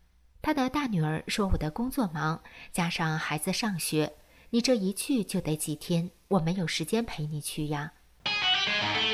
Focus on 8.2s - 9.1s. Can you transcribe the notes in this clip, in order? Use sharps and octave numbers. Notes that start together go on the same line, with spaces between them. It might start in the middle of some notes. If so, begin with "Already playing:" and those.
G#4
F#4
G4
G#3
G#2
A3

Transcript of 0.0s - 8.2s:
她的大女儿说：“我的工作忙，加上孩子上学，你这一去就得几天，我没有时间陪你去呀。”